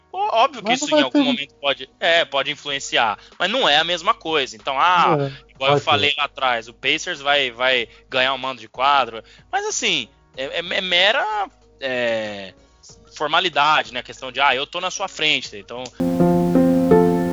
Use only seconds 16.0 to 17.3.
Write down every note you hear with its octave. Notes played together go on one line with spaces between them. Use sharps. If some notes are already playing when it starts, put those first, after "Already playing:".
Already playing: F3 C4
F3
C4
F3 A4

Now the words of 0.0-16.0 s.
Pô, óbvio que mas isso em algum ter... momento pode, é, pode influenciar, mas não é a mesma coisa. Então, ah, é, igual eu falei ter. lá atrás, o Pacers vai, vai ganhar um mando de quadro, mas assim, é, é, é mera é, formalidade, né? A questão de, ah, eu tô na sua frente, então